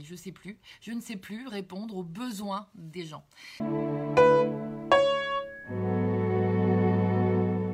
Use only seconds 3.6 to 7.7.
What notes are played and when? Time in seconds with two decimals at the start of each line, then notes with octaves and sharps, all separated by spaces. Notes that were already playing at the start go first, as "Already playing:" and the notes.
Already playing: D3 A3 E4
4.17 B4
4.92 C#5
5.66 G#2 F#3 B3 F#4 A4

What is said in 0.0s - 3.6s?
Je sais plus. Je ne sais plus répondre aux besoins des gens.